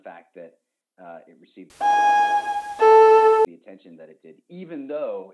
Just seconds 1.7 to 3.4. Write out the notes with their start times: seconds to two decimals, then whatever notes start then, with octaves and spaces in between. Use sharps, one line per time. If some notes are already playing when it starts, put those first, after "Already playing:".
1.82 G#5
2.80 A4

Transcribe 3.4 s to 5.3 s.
the attention that it did, even though